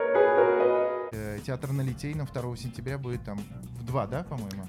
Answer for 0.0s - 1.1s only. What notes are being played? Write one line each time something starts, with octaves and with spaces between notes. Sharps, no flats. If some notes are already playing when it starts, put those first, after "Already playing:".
Already playing: A#4 B4 C#5 D#5
G#4 B4
F#4 A#4
B4 D#5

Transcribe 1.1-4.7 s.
Театр на Литейном 2 сентября будет там в 2, да, по-моему?